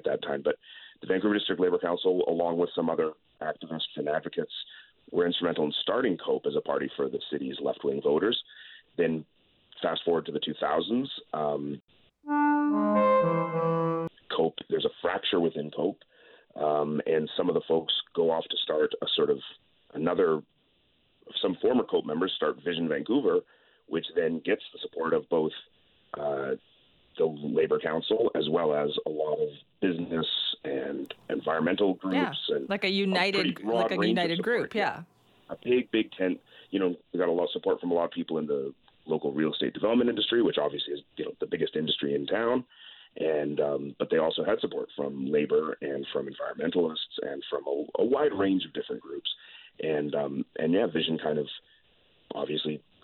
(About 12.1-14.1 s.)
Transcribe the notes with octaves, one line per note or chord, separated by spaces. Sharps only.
D4
G#3
C5
E3
E3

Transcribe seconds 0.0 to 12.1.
that time. But the Vancouver District Labor Council, along with some other activists and advocates, were instrumental in starting COPE as a party for the city's left-wing voters. Then fast forward to the 2000s, um,